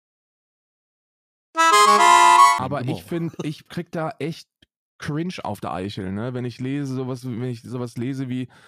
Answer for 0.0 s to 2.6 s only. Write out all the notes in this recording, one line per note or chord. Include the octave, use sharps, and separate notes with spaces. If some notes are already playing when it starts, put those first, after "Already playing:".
E4
G#4 C6
G#3 C#6
F4 A5 B5
B5 C#6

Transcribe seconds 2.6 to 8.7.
aber immer. ich finde, ich krieg da echt cringe auf der Eichel, ne? Wenn ich lese, sowas, wenn ich sowas lese wie,